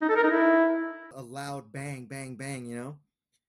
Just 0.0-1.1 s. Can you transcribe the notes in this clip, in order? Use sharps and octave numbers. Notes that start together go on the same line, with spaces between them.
D#4
A4
A#4
D#4
E4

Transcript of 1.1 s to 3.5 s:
a loud bang, bang, bang, you know?